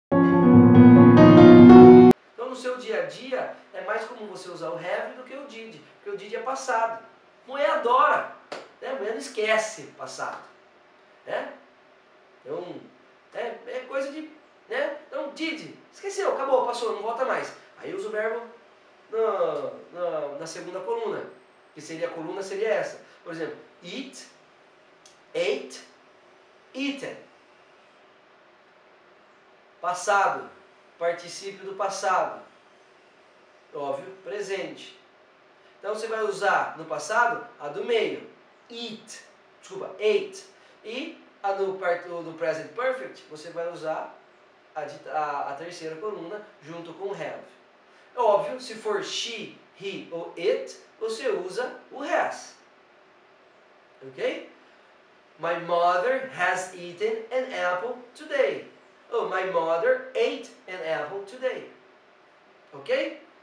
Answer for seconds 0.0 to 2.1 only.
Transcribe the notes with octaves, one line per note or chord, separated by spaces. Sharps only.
F3 C#4
F3
B3
A#2
A#2 B3
F3 C#4
F3 D#4
B2 F4
B2
F#4
B2